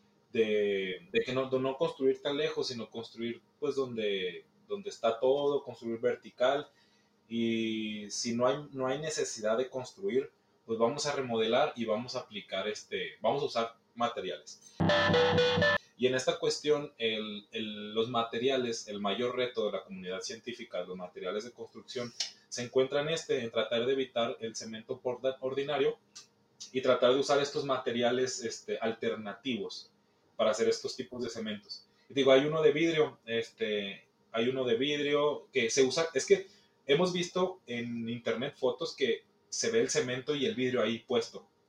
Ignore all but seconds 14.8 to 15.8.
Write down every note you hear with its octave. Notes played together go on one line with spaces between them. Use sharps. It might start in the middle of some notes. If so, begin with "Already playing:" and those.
Already playing: G2 E3
D5
B4
B4
D5